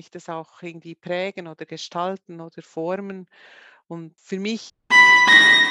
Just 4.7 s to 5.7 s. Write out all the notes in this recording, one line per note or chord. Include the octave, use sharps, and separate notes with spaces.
B5
A#6